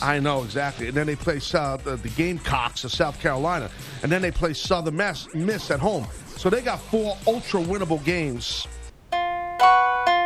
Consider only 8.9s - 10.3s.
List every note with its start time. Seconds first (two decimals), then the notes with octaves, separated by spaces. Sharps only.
9.12 F4
9.59 B4 F#5 C#6
10.07 F4